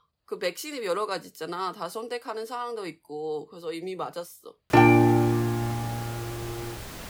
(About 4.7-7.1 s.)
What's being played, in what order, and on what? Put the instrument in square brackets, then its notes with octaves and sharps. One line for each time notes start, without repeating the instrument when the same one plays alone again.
[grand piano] A#2 [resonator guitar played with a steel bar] D4 G5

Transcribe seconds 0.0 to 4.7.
그 백신이 여러 가지 있잖아. 다 선택하는 사람도 있고. 그래서 이미 맞았어.